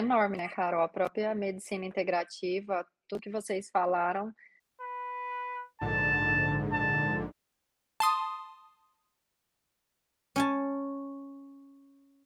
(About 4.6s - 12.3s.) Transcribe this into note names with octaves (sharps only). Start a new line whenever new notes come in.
B4
A#1 G#2 D3 A5
A5
A5 C6 D#6
C#4 G#5 A5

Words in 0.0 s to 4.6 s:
enorme, né, Carol? A própria medicina integrativa, tudo que vocês falaram,